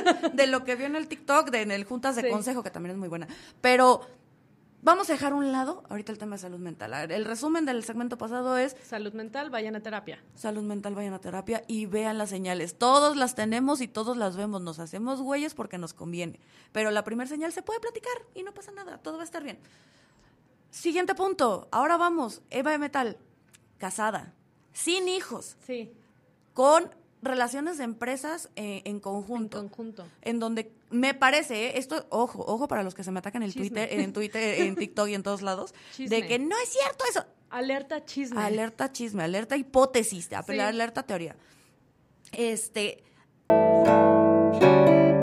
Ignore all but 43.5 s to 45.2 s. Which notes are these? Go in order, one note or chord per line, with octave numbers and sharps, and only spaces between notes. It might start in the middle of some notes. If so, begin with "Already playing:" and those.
Already playing: G2 E3 A3 E4
G2 E3 A3
D2 D3 G3 C#4 F#4
E4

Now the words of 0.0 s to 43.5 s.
de lo que vio en el TikTok, de en el Juntas de Sí. Consejo, que también es muy buena. Pero vamos a dejar a un lado ahorita el tema de salud mental. El resumen del segmento pasado es Salud mental, vayan a terapia. salud mental, vayan a terapia y vean las señales. Todos las tenemos y todos las vemos. Nos hacemos güeyes porque nos conviene. Pero la primera señal se puede platicar y no pasa nada. Todo va a estar bien. Siguiente punto. Ahora vamos. Eva de Metal, casada, sin hijos, Sí, con relaciones de empresas eh, en conjunto. en conjunto. En donde me parece, eh, esto, ojo, ojo para los que se me atacan en. Twitter, en Twitter, en TikTok y en todos lados, Chisme. de que no es cierto eso. Alerta chisme. Alerta chisme, alerta hipótesis, Sí. alerta teoría. Este,